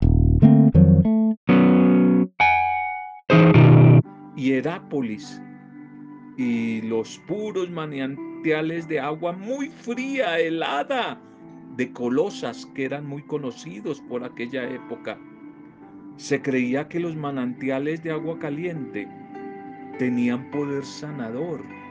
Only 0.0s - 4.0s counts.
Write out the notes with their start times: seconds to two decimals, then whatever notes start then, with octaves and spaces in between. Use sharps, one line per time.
0.02 D#1
0.42 D3 A3 A#3 C4
0.74 F2 D#3 F3 F#3
1.05 A3
1.49 F#3 B3 C#4
2.40 F#5 G#5
3.30 E3 D#4 G#4 C5
3.54 B2 D#3 D#4 F4 G4